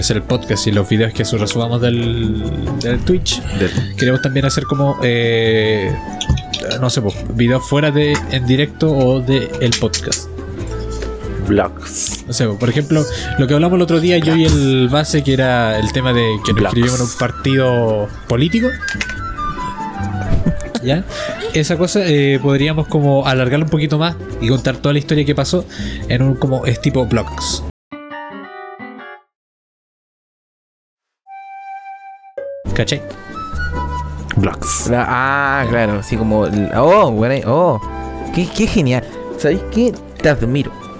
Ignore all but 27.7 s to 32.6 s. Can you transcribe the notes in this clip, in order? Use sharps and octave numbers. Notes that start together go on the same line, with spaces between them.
D4
D4 D5 G#5 A#5
G3 G#3 C#4
F#4 G4 D#5
A3 B3 C4 G4
F#4 G#4 D5 F5 G#5
G5
C#5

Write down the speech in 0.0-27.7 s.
es el podcast y los videos que subamos del, del Twitch, Del- queremos también hacer como, eh, no sé, pues, videos fuera de en directo o de el podcast. Vlogs. No sé, por ejemplo, lo que hablamos el otro día, yo y el base, que era el tema de que nos Blacks. inscribimos en un partido político. ¿Ya? Esa cosa eh, podríamos como alargarlo un poquito más y contar toda la historia que pasó en un como es tipo blogs,